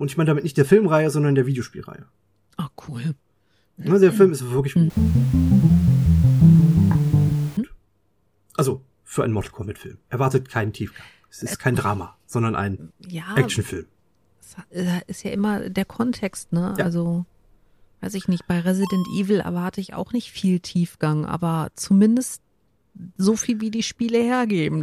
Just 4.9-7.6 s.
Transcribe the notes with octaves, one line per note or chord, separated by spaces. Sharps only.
E2 A3
C3 A#3
E2 C4
C3 G3
E3
E2 F3
C3
E2
C3
G2 E3
D3
G2
D3
G2 D3
D3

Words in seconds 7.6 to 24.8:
gut. Also, für einen Mortal Kombat-Film. Erwartet keinen Tiefgang. Es ist kein Drama, sondern ein Ja, Actionfilm. äh, ist ja immer der Kontext, ne? Ja. Also, weiß ich nicht, bei Resident Evil erwarte ich auch nicht viel Tiefgang, aber zumindest so viel wie die Spiele hergeben.